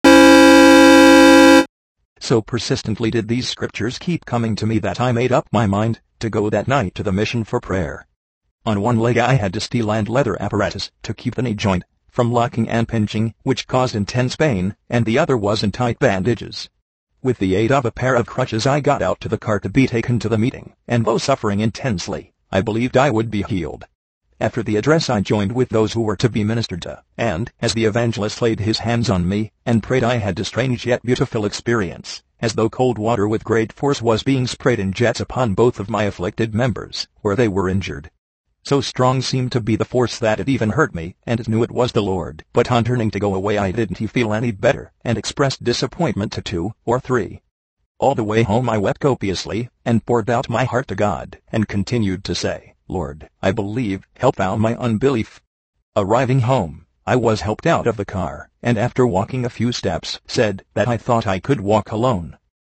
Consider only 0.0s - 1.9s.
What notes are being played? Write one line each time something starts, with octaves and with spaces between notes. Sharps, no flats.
C#4 E4 C5